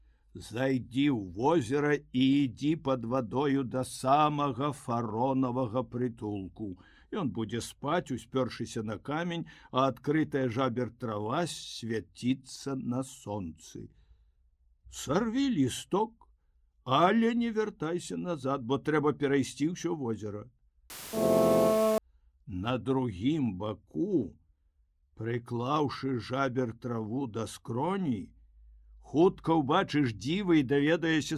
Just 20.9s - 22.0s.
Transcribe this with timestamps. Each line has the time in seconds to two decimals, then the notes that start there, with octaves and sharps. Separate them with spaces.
21.14 E2 C3 F3 A3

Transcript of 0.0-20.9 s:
Зайдзі ў возера і ідзі под вадою да самага фаронавага прытулку ён будзе спаць успёршыся на камень а адкрытая жабер трава свяціцца на сонцы сарві лісток але не вяртайся назад бо трэба перайсці ўсё возера